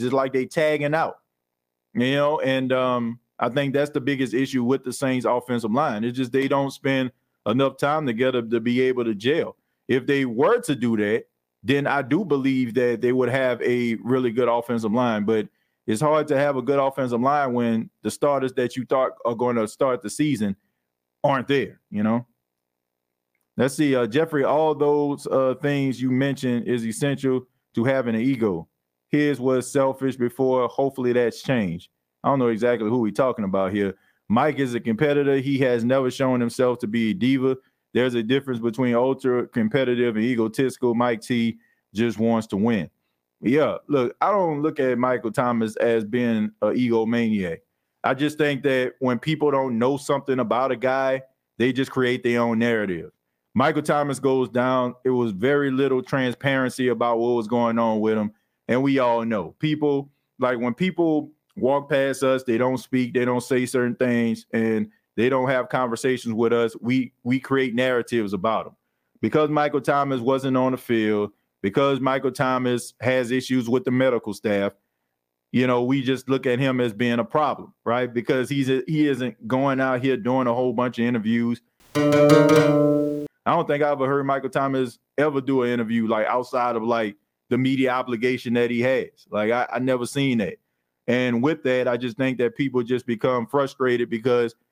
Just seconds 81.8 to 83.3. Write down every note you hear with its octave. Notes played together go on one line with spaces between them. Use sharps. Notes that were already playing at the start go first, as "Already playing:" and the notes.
D3
D3
D#3
D#3
D3